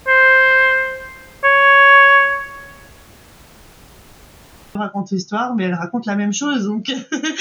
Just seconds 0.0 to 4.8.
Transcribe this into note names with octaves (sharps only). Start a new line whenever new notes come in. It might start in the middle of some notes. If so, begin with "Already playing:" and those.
C5
C#5